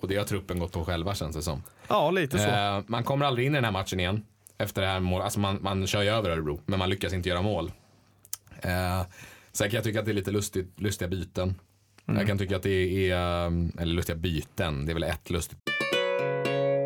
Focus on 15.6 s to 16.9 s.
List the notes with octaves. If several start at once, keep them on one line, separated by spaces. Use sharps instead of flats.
D5
C#5
F#3 B4
C#3
C#3 C#5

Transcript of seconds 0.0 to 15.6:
Och det har truppen gått på själva känns det som. Ja, lite så. Eh, man kommer aldrig in i den här matchen igen. Efter det här målet. Alltså man, man kör ju över Örebro, men man lyckas inte göra mål. Eh, sen kan jag tycka att det är lite lustigt, lustiga byten. Jag kan tycka att det är, um, eller lustiga byten, det är väl ett lustigt